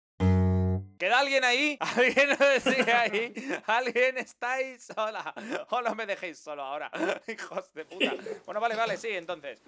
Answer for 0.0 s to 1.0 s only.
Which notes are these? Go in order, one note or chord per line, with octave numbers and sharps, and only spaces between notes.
F#2